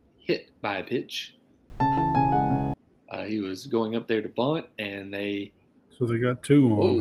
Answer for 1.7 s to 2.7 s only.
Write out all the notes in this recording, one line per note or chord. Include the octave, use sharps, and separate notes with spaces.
C#3 A5
E3 A5
C#3 G#5
G#3 F#5
C#3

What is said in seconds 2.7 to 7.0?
Uh, he was going up there to bunt, and they So they got two on, Oh.